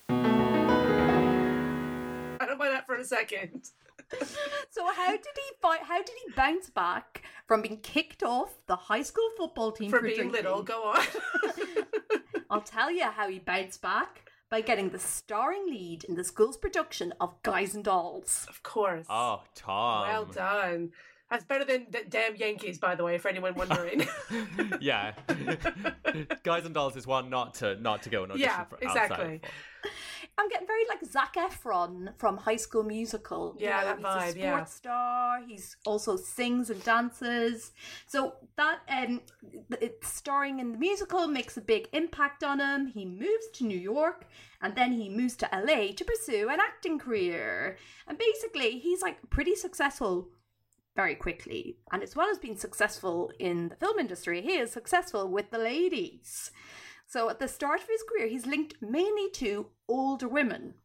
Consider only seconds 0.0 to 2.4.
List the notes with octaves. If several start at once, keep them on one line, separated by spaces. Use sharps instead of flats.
B2
A3
B2
D#4
E2 B4
D#3
G#4
E2
F#4
F#3